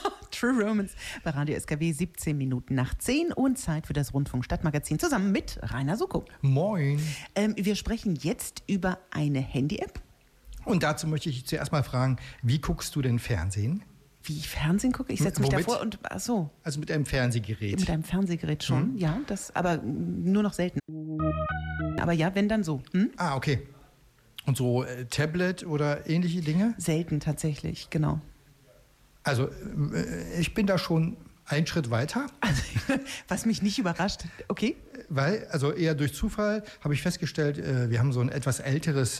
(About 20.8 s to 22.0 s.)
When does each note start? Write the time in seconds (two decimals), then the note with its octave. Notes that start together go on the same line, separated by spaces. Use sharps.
20.88 D#3
21.19 D#2 D#5
21.49 D#2 F#5
21.79 D#3 E5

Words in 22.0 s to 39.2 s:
Aber ja, wenn dann so. Hm? Ah, okay. Und so äh, Tablet oder ähnliche Dinge? Selten tatsächlich, genau. Also äh, ich bin da schon einen Schritt weiter. Also, was mich nicht überrascht, okay. Weil, also eher durch Zufall habe ich festgestellt, äh, wir haben so ein etwas älteres